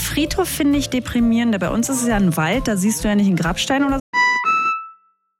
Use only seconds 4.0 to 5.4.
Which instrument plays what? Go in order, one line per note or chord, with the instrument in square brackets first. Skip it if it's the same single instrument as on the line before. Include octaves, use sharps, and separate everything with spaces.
[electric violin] B5
E6